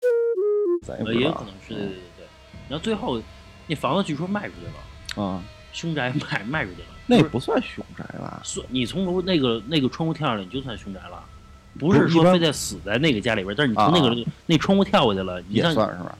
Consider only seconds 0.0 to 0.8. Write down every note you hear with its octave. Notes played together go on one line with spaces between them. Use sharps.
B4
A#4
F#4
G#4
F4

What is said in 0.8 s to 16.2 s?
咱也不知道呃也有可能是对对对对。然后最后那房子据说卖出去了，啊。凶宅卖卖出去了，那不是不算凶宅吧？算你从楼那个那个窗户跳下来，你就算凶宅了，不是说非得死在那个家里边，但是你从那个、啊那窗户跳过去了，你也算是吧？